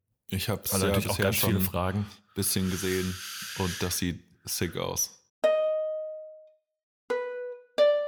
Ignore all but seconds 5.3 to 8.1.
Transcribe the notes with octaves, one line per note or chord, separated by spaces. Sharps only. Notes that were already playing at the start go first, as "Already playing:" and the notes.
D#5
B4
D5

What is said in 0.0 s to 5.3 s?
Ich habe Also ja natürlich auch ganz viele Fragen. bisschen gesehen und das sieht sick aus.